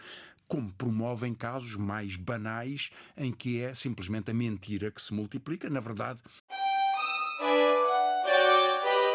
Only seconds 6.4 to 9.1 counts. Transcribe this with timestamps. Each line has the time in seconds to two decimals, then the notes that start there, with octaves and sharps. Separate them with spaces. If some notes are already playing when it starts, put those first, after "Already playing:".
6.51 G5
6.96 D#6 E6
7.39 D4 B4 D5 E5 G#5
7.85 F#5
8.25 F#4 C#5 D5 G5 G6 A6
8.82 G4 B4 D#5 B5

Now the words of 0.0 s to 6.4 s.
como promovem casos mais banais em que é simplesmente a mentira que se multiplica, na verdade.